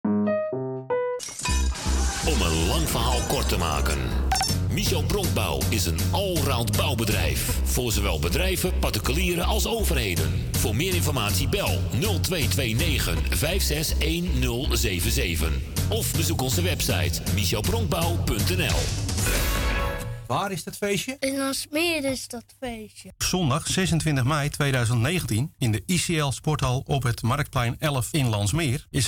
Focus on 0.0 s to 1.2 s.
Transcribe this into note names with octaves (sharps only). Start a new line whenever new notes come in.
G#2
D#5
C3
B4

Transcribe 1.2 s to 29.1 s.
Om een lang verhaal kort te maken. Michel Bronkbouw is een allround bouwbedrijf. Voor zowel bedrijven, particulieren als overheden. Voor meer informatie bel 0229 561077. Of bezoek onze website michelbronkbouw.nl Waar is dat feestje? In Alsmeer is dat feestje. Zondag 26 mei 2019 in de ICL Sporthal op het Marktplein 11 in Landsmeer is